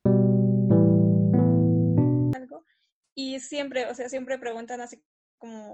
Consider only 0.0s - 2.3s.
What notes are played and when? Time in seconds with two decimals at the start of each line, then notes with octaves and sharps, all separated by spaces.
0.06 B2 G3
0.70 A2 E3 G3
1.34 A2 E3 B3
1.98 B2 D4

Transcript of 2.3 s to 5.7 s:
algo y siempre, o sea, siempre preguntan así como,